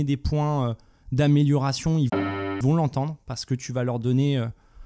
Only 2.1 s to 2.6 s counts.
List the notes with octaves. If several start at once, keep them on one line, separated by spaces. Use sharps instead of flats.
G2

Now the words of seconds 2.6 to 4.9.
vont l'entendre, parce que tu vas leur donner, euh,